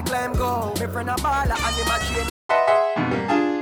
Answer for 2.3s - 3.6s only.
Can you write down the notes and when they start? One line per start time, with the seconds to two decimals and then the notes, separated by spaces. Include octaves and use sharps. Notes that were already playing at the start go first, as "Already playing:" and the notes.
2.49 B4 D#5 E5 F#5 A5 C6
2.67 G#4 E5 F#5 C6
2.96 F2 G#2 B2
3.11 G3 A#3
3.28 D4 F4 G#4 A5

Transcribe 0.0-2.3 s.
climb go. Me friend a baller and him a train